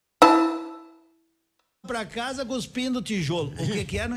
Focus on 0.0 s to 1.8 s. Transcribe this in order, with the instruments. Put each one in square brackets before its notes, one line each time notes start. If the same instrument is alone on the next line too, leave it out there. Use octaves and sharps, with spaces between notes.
[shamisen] E4 A5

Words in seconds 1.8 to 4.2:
pra casa cuspindo tijolo. O que que é? Não